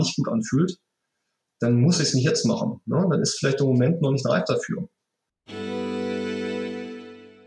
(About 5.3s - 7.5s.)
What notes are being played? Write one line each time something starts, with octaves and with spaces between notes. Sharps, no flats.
G2 B3 E4 A4 B4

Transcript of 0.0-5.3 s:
nicht gut anfühlt, dann muss ich es nicht jetzt machen. Ne? Dann ist vielleicht der Moment noch nicht reif dafür.